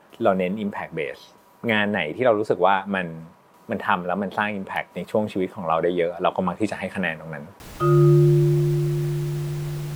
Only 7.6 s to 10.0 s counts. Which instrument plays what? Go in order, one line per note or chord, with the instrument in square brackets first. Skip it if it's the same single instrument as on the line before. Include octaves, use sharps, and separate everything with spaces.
[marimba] D3 F4 D#6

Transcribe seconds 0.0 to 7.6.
เราเน้น impact base งานไหนที่เรารู้สึกว่ามัน มันทำแล้วมันสร้าง impact ในช่วงชีวิตของเราได้เยอะ เราก็มักที่จะให้คะแนนตรงนั้น